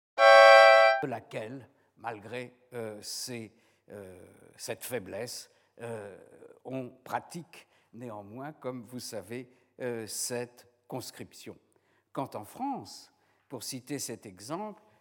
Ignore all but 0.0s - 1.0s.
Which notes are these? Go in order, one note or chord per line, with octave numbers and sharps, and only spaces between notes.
C#5 E5 G5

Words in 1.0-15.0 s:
laquelle, malgré euh, euh, cette faiblesse, on pratique néanmoins, comme vous savez, cette conscription. Quant en France, pour citer cet exemple,